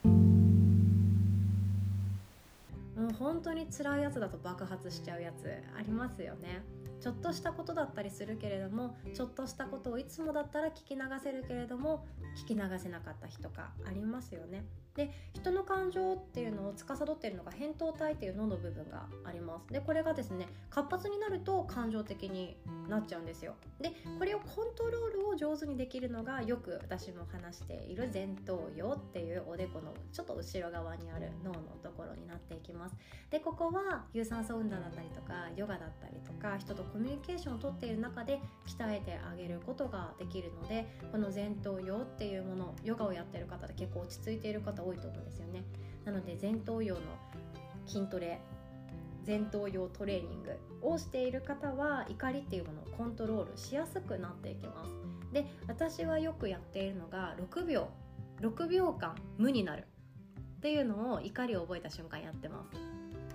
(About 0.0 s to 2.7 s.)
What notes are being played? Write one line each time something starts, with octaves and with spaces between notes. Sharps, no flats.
G2 F3 A3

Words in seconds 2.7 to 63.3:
もう本当に辛いやつだと爆発しちゃうやつありますよね。ちょっとしたことだったりするけれどもちょっとしたことをいつもだったら聞き流せるけれども聞き流せなかった日とかありますよね。で人の感情っていうのを司っているのが扁桃体っていう脳の部分がありますでこれがですね活発になると感情的になっちゃうんですよ。でこれをコントロールを上手にできるのがよく私も話している前頭葉っていうおでこのちょっと後ろ側にある脳のところになっていきます。でここは有酸素運動だったりとかヨガだったりとか人とコミュニケーションをとっている中で鍛えてあげることができるのでこの前頭葉っていうものヨガをやってる方で結構落ち着いている方多いと思うんですよね。なので前頭葉の筋トレ前頭葉トレーニングをしている方は怒りっていうものをコントロールしやすくなっていきます。で私はよくやっているのが6秒。6秒間無になる っていうのを怒りを覚えた瞬間やってます。